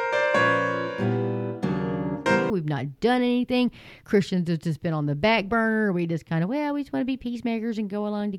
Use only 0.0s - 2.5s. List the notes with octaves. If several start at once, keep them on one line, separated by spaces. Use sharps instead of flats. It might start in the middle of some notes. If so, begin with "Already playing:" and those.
Already playing: A#4 C5
C5 D5
A#2 F3 A#3 C#4 F4 B4 C#5
A#2 G3 B3 E4
D#2 C#3 F#3 A#3 D4
C#3 E3 G3 B3 E4 A#4 C5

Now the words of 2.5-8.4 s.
We've not done anything. Christians have just been on the back burner. We just kind of, well, we just want to be peacemakers and go along to